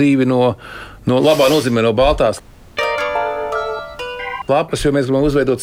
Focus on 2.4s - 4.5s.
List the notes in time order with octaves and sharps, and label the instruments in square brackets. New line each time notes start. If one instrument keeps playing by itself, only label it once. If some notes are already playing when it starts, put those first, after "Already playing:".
[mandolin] A#4 D#5 F5 [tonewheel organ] C5 [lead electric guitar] D5
[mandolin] B3 D4 [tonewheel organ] C#6 [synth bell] F6 G#6
[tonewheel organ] A4 [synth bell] F5 A5 A#5
[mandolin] E5 [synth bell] D6 F6
[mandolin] B4 [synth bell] F7
[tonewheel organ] G5 B5 C6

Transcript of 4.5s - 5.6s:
lapas, jo mēs gribam uzveidot